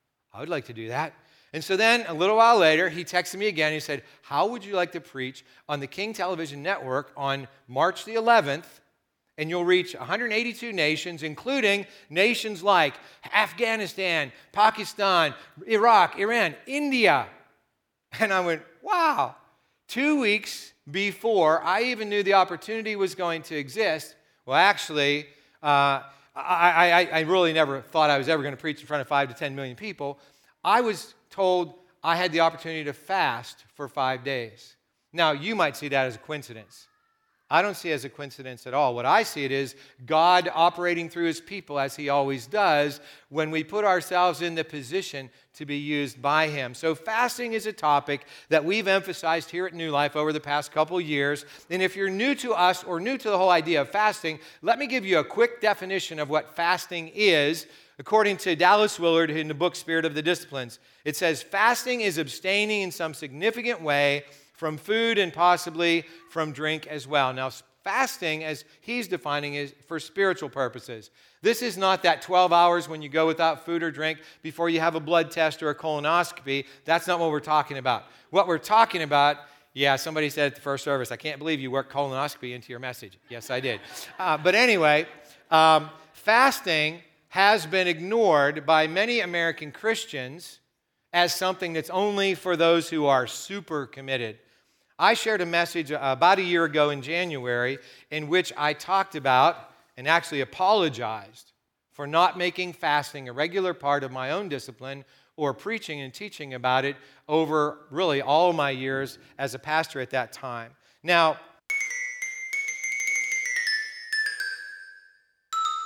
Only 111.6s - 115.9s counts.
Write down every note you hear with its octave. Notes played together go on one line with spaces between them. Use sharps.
C#7
C7
B6
C7
C#7
C7
C7
C#7
C7
C#7
C7
C#7
C7
B6
A#6
A6
A6
G#6
G6
E6
D#6